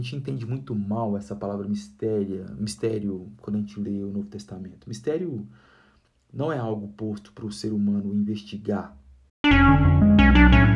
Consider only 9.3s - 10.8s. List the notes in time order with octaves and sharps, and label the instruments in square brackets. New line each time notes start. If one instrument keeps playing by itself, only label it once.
[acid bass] D4
[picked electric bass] F1 [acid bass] C#4
[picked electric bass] D3
F2
G#3
[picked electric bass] B1 [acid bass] C#4
[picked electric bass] F#3 [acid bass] D4
[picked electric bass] A2 [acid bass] C#4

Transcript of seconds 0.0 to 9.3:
gente entende muito mal essa palavra mistério, mistério quando a gente lê o Novo Testamento. Mistério não é algo posto para o ser humano investigar.